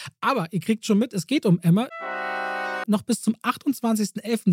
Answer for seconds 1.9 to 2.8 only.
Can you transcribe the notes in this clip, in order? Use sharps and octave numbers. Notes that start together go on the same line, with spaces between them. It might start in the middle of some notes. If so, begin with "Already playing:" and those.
Already playing: E5
G3 C4 D#4 F#4